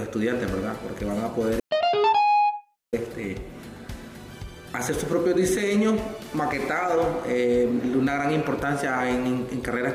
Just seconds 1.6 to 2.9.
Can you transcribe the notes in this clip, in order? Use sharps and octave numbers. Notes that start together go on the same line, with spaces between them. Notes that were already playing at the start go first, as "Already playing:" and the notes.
D#5
F5
G#4
A5
G#5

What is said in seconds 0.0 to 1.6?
estudiantes, ¿verdad? Porque van a poder